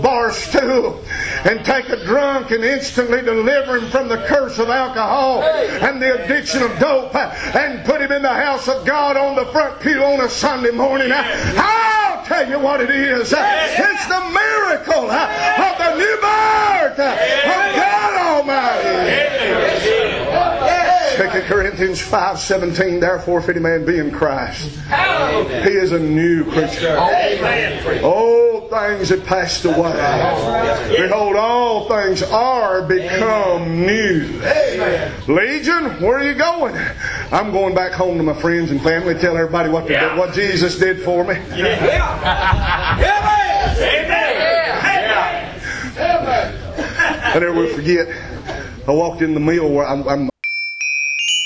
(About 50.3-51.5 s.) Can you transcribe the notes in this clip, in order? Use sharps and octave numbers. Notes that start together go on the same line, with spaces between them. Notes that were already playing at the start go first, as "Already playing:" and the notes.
D7
D#7
F7
F#7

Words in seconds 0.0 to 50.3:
bar stool and take a drunk and instantly deliver him from the curse of alcohol and the addiction of dope and put him in the house of God on the front pew on a Sunday morning? I'll tell you what it is. It's the miracle of the new birth of God Almighty. 2 Corinthians 5.17, Therefore, if any man be in Christ, he is a new creature. All things have passed away. Behold, all things are become new. Legion, where are you going? I'm going back home to my friends and family, tell everybody what, the, what Jesus did for me. I never will forget. I walked in the mill where I'm, I'm,